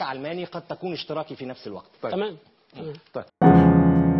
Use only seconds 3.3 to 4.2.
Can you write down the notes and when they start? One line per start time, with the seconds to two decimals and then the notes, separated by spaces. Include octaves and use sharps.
3.42 E2 C#3 F3 G#3 F#5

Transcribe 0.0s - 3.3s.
علماني قد تكون اشتراكي في نفس الوقت طيب. تمام. طيب.